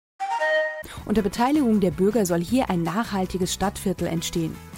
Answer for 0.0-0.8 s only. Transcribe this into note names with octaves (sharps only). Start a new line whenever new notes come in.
G5
A#5
D#5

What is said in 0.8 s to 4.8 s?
Unter Beteiligung der Bürger soll hier ein nachhaltiges Stadtviertel entstehen.